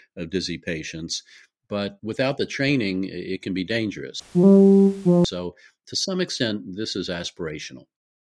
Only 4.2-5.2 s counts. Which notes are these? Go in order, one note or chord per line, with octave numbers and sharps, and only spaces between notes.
F3
G3
F3